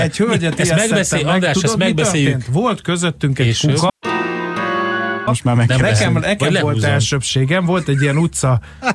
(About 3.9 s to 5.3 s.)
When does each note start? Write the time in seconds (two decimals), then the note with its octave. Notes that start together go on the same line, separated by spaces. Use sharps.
4.05 F3 A#3 D#4 E4 F#4 G4
4.56 A2 G3 F4 C#5 F#6